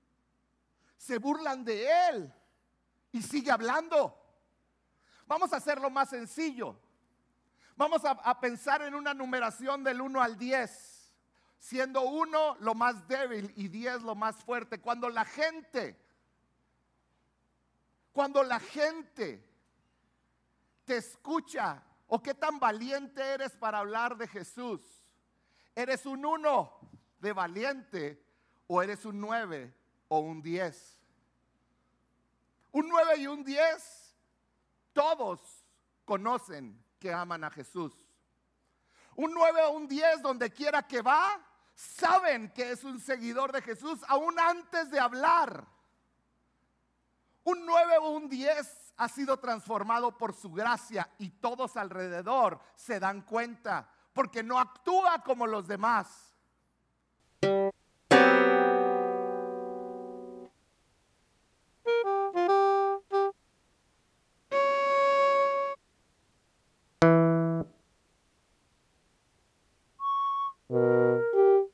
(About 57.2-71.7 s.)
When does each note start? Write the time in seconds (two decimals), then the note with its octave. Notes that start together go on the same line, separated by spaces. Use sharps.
57.43 G3
58.11 F#3 B3 C4 G4
61.87 A#4
62.04 G4
62.35 F4
62.48 G4
63.13 G4
64.53 C#5
67.02 E3
70.01 C#6
70.71 B2 A#4
71.34 G4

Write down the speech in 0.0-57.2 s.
Se burlan de él y sigue hablando. Vamos a hacerlo más sencillo. Vamos a, pensar en una numeración del 1 al 10, siendo 1 lo más débil y 10 lo más fuerte. Cuando la gente, cuando la gente te escucha o qué tan valiente eres para hablar de Jesús, ¿Eres un uno de valiente o eres un nueve o un diez? Un nueve y un diez, todos conocen que aman a Jesús. Un nueve o un diez, donde quiera que va, saben que es un seguidor de Jesús aún antes de hablar. Un nueve o un diez ha sido transformado por su gracia y todos alrededor se dan cuenta porque no actúa como los demás.